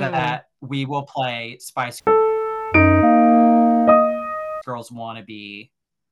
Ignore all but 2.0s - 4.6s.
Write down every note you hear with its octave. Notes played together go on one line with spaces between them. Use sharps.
A4
F#2 D#4 D7
A#3
D#5 D#6